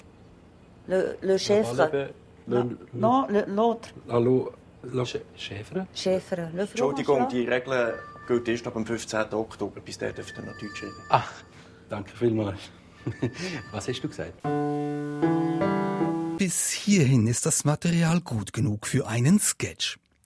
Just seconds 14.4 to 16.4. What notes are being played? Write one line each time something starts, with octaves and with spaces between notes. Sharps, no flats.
D3
E3
G3
E3